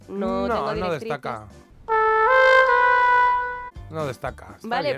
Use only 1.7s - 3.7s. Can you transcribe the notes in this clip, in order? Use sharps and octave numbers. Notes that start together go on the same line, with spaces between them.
A4
C5
B4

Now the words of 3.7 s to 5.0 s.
No destaca. está Vale, bien.